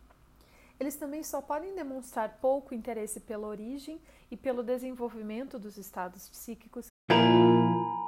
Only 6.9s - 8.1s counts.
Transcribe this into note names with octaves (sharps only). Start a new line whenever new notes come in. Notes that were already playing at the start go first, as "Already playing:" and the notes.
A#2 F3 E4 A#4 G#5 A#5 B5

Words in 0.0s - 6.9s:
Eles também só podem demonstrar pouco interesse pela origem e pelo desenvolvimento dos estados psíquicos